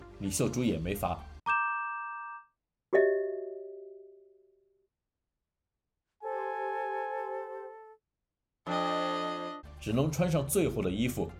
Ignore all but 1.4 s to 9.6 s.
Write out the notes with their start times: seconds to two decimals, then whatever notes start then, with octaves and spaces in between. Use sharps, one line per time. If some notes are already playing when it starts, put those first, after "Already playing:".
1.46 A#5 D6 G6 E7
2.93 F#4 G4 C#5 D#5 E5
6.23 G4 A4 C5 G#5
8.67 F2 D4 D#5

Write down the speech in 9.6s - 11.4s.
只能穿上最厚的衣服。